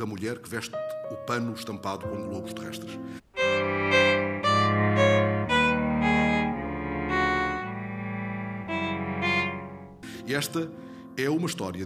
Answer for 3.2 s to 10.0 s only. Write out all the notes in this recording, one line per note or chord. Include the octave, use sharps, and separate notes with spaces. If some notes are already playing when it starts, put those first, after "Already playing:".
G2 E3 G3 C5
C5
G#2 F3 D5
C#5
D#2 D#3 G3 B4
G#4
D2 C#3 F3
F#4
A2 E3 G3
F#2 C#3 E3 G3 E4
F4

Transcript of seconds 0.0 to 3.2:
mulher que veste o pano estampado com globos terrestres.